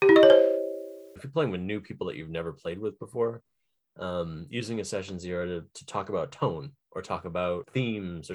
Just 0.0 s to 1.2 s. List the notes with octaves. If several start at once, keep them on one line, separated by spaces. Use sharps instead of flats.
G4
E4
D#5
C#5
C5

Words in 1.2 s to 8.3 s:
if you're playing with new people that you've never played with before um using a session zero to, to talk about tone or talk about themes or